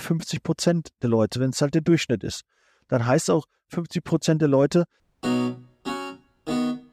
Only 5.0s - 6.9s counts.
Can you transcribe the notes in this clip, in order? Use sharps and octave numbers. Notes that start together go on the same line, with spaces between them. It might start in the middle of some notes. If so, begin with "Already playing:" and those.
B2 F#3 D#4 F#4
F#3 C#4 F#4
D#3 B3 F#4